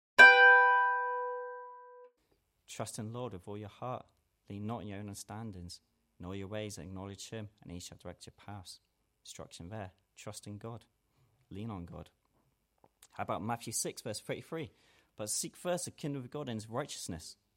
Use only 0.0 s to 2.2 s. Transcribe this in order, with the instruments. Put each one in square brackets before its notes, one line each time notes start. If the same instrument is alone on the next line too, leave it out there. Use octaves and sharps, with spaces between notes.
[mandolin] B4 G5